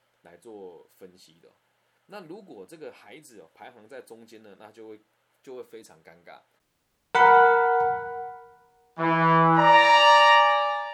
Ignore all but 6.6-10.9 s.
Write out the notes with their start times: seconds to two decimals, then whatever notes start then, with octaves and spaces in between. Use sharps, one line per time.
7.15 A#4 F#5 B5
8.98 E3
9.57 D5 G#5 A#5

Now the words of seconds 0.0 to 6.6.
来做分析的。那如果这个孩子哦排行在中间呢，那就会就会非常尴尬。